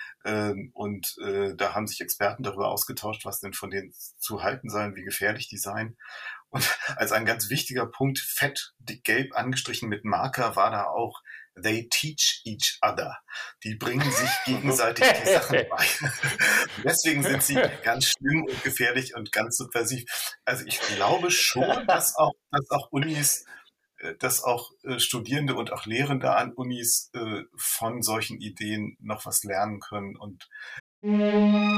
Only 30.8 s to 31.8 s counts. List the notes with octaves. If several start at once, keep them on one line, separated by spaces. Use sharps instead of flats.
G#3
D#6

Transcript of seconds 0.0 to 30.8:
Ähm, und äh, da haben sich Experten darüber ausgetauscht, was denn von denen zu halten sei und wie gefährlich die seien. Und als ein ganz wichtiger Punkt, fett, dick gelb angestrichen mit Marker, war da auch they teach each other. Die bringen sich gegenseitig die Sachen bei. Deswegen sind sie ganz schlimm und gefährlich und ganz subversiv. Also ich glaube schon, dass auch, dass auch Unis dass auch äh, Studierende und auch Lehrende an Unis äh, von solchen Ideen noch was lernen können und